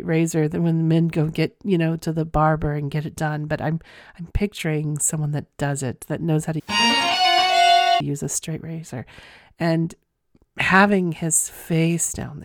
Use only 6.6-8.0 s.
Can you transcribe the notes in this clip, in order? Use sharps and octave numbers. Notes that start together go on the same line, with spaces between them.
G#3 A#5
A#3
C#4
F4
F#4 F#5
F4
F#4
F5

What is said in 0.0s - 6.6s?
razor that when men go get, you know, to the barber and get it done. But I'm I'm picturing someone that does it, that knows how to